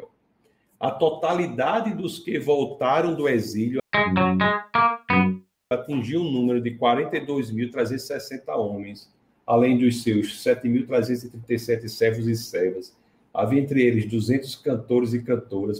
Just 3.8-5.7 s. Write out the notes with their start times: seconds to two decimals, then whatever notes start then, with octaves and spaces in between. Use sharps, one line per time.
3.94 G#3
4.06 F#2
4.17 F#3
4.41 G#3
4.75 A#3
5.10 F#2 B3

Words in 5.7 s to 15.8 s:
atingiu um número de 42.360 homens, além dos seus 7.337 servos e servas Havia entre eles 200 cantores e cantoras,